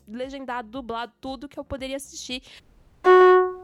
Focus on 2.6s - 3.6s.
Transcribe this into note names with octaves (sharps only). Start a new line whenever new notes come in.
F#4